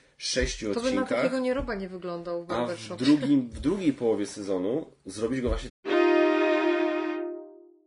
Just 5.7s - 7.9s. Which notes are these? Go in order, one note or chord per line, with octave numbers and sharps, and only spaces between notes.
D#4 F4 G4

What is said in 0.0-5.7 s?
sześciu To by na odcinkach. takiego nieroba nie wyglądał w A w, drugim, w drugiej połowie sezonu zrobić go właśnie